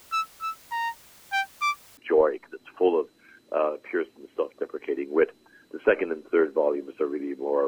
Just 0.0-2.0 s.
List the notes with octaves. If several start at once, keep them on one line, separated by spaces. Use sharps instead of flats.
E6
E6
A#5
G5
D6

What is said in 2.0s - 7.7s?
joy because it's full of uh, Pearson's self-deprecating wit. The second and third volumes are really more